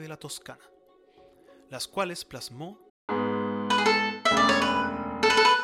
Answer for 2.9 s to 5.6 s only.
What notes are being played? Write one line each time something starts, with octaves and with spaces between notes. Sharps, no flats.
G#2 G#3 B3
B4
G#4
A4
E5
E1 D2 C#3
D5
C#5
B4
A4
B4
A4
B4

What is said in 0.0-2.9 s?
de la Toscana, las cuales plasmó